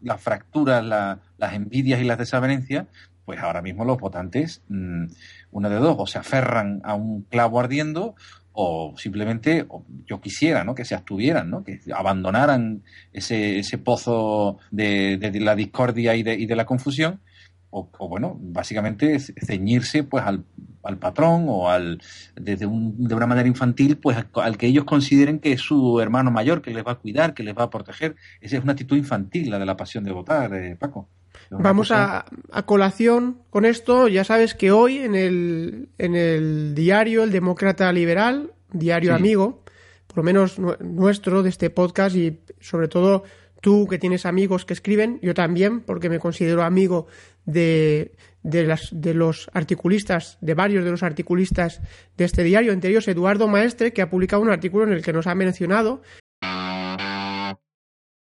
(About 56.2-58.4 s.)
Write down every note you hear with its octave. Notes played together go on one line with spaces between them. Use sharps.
F#2
G2